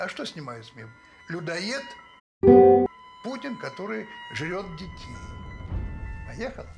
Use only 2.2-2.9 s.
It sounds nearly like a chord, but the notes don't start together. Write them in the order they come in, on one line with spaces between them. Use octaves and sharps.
G4 B3 C5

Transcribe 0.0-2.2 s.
А что снимают СМИ? Людоед